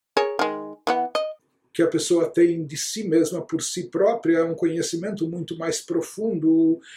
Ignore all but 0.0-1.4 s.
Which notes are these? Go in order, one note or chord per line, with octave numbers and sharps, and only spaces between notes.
G#4 A#4 C#5
D#3 G#3
E3 B3 F#5
D#5